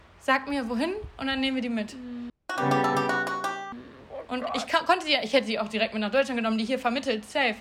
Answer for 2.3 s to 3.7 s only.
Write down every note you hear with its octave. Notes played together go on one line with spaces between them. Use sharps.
F#4
C#3 G3 B3 G4
G4
A4
G4
F#4
F#4
G4